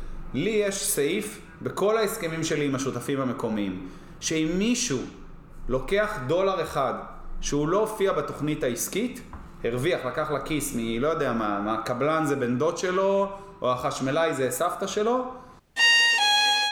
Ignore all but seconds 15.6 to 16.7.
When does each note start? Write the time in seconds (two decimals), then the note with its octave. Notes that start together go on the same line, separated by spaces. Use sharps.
15.78 A#5
16.20 G#5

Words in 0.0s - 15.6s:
לי יש סעיף בכל ההסכמים שלי עם השותפים המקומיים, שאם מישהו לוקח דולר אחד שהוא לא הופיע בתוכנית העסקית, הרוויח, לקח לכיס מ... לא יודע מה, מהקבלן זה בן דוד שלו, או החשמלאי זה סבתא שלו,